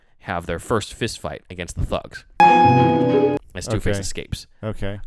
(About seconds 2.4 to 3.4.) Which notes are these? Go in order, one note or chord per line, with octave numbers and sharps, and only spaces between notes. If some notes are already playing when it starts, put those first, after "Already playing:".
Already playing: F3 G#5
B3
C3
E3
D4
G#4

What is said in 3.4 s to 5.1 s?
as Two Face Okay. escapes. Okay.